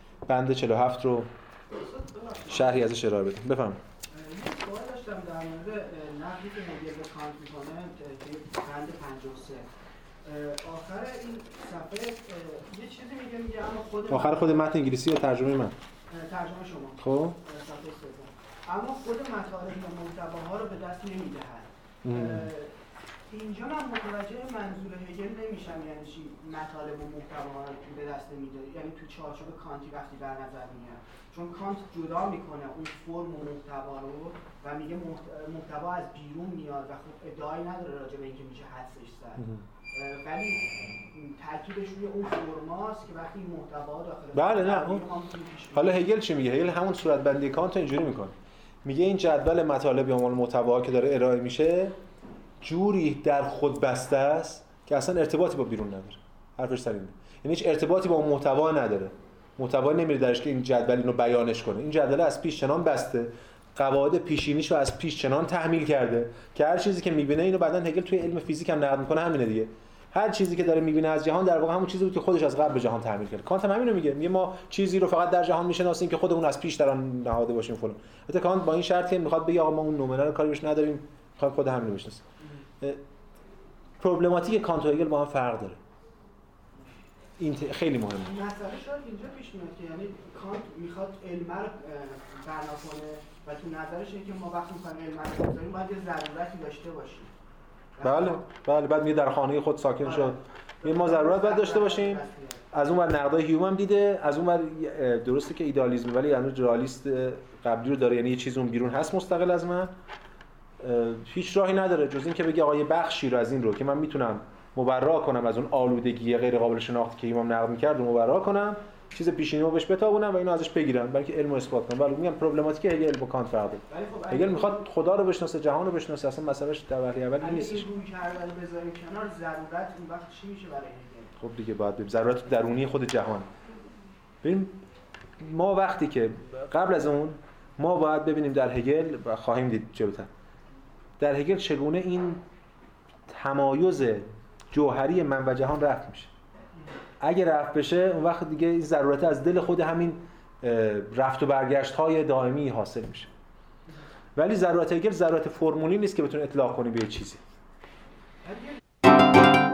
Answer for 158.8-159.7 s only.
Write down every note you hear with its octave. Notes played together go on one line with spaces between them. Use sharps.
D3 G3 C4 E5
F5
D3 G3 C4 G5
F5
G5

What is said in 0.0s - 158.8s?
بند 47 رو شرحی ازش ارائه بدیم. بفهم سوال داشتم در مورد نقدی که هگل به کانت می‌کنه که بند 53 آخر این صفحه یه چیزی میگه میگه اما خود آخر خود متن انگلیسی یا ترجمه من؟ ترجمه شما. خب. اما خود مطالب و محتواها رو به دست نمی‌دهد. اینجا من متوجه منظور هگل نمیشم یعنی چی؟ مطالب و محتوا به دست میده یعنی تو چارچوب کانتی وقتی در نظر میاد. چون کانت جدا می‌کنه اون فرم و محتوا رو و میگه محتوا از بیرون میاد و خب ادعایی نداره راجع به اینکه میشه حدسش زد. ولی تاکیدش روی اون فرماست که وقتی محتوا داخل بله نه اون حالا هگل چی میگه؟ هگل همون صورت بندی کانت اینجوری می‌کنه. میگه این جدول مطالب یا محتوا که داره ارائه میشه جوری در خود بسته است که اصلا ارتباطی با بیرون نداره. حرفش سر اینه یعنی هیچ ارتباطی با محتوا نداره. محتوا نمیره درش که این جدول اینو بیانش کنه. این جدول از پیش چنان بسته قواعد پیشینیش رو از پیش چنان تحمیل کرده که هر چیزی که می‌بینه اینو بعدا هگل توی علم فیزیک هم نقد می‌کنه همینه دیگه. هر چیزی که داره می‌بینه از جهان در واقع همون چیزی بود که خودش از قبل به جهان تحمیل کرده کانت هم همینو میگه. میگه ما چیزی رو فقط در جهان می‌شناسیم که خودمون از پیش در آن نهاده باشیم فلان. البته کانت با این شرطی می‌خواد بگه آقا ما اون noumenal کاری بهش نداریم خود همین رو بشناسیم problematic کانت و هگل با هم فرق داره. این خیلی مهمه. مسئله شاید اینجا پیش میاد که یعنی کانت می‌خواد علم رو بنا کنه و تو نظرش اینه که ما وقتی می‌خوایم علم رو بذاریم باید یه ضرورتی داشته باشیم. بله بله بعد میگه در خانه خود ساکن شد. یه ما ضرورت باید داشته باشیم. از اون ور نقدای هیوم هم دیده از اون ور درسته که ایدالیسم ولی یعنی رئالیست قبلی رو داره. یعنی یه چیز اون بیرون هست مستقل از من. هیچ راهی نداره جز اینکه بگه آقا یه بخشی رو از این رو که من می‌تونم مبرا کنم از اون آلودگی غیر قابل شناخت که ایمام نقد می‌کرد رو مبرا کنم. چیز پیشینی رو بهش بتابونم و اینو ازش بگیرم. بلکه علم رو اثبات کنم. ولی میگم پرابلماتیک هگل با کانت فرق داره. خب هگل می‌خواد خدا رو بشناسه جهان رو بشناسه اصلا مسئلهش در وهله اول نیست اگه روی کردن بذاریم کنار ضرورت اون وقت چی میشه برای هگل؟ خب دیگه باید ببین ضرورت درونی خود جهان. ببین ما وقتی که قبل از اون ما باید ببینیم در هگل و خواهیم دید جلوتر. در هگل چگونه این تمایز جوهری من و جهان رفت میشه؟ اگه رفت بشه اون وقت دیگه این ضرورت از دل خود همین رفت و برگشت های دائمی حاصل میشه. ولی ضرورت هگل ضرورت فرمولی نیست که بتونه اطلاق کنی به چیزی.